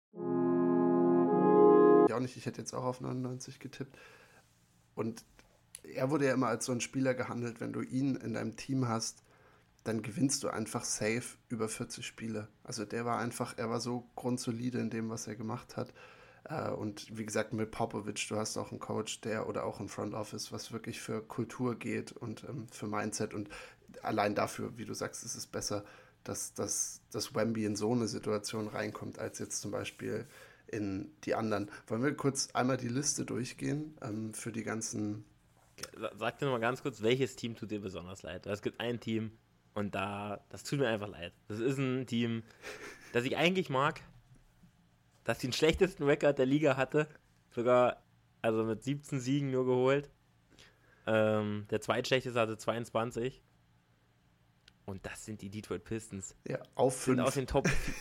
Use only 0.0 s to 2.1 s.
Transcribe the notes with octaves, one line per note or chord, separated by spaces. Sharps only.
C3 F3 G#3
D#3 F#3 C4 F4 G#4